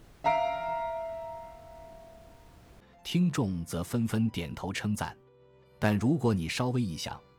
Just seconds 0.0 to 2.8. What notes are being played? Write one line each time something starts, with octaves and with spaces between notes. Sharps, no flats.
E5 F5 A#5 C7 D7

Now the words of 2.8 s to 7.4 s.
听众则纷纷点头称赞。但如果你稍微一想，